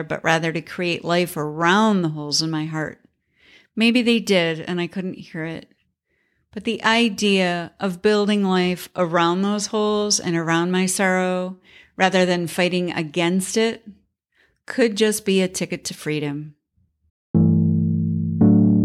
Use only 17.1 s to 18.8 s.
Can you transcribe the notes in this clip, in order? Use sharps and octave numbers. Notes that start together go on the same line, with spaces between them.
G2 E3 A3
A2 F#3 A3 D4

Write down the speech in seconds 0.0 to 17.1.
but rather to create life around the holes in my heart. Maybe they did, and I couldn't hear it. But the idea of building life around those holes and around my sorrow rather than fighting against it could just be a ticket to freedom.